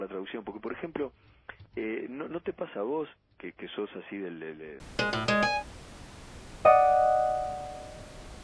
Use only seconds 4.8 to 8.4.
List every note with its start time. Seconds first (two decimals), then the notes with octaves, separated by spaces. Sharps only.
4.99 G#3
5.13 A2
5.28 G#3
5.42 G#5
6.65 D5 D#5 F#5 D#6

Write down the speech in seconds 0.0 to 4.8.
la traducción porque por ejemplo eh, no, no te pasa a vos que, que sos así del, del,